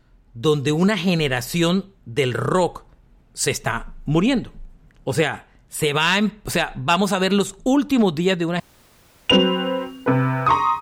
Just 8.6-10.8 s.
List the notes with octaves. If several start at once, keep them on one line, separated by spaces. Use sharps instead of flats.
F#3 C4 B4 F7
C3 B4
A#5 C6 C#6 D#6